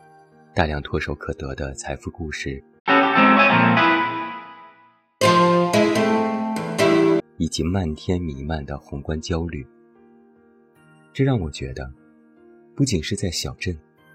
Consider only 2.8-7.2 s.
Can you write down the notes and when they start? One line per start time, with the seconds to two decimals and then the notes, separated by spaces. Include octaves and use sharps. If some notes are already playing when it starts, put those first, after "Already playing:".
2.88 B3 C#4 F#4 G4 A4
3.03 G4
3.15 G#3 C4 D#4 F4 A4
3.37 C#5 E5 G#5
3.49 A#2 F3 A3 A#3 C4
3.77 E4 G#4 B4
5.21 F3 F4 C5
5.73 G#3 E4
5.95 A3 C4
6.56 E2
6.78 E2 G3 E4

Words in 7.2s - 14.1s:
以及漫天弥漫的宏观焦虑，这让我觉得，不仅是在小镇，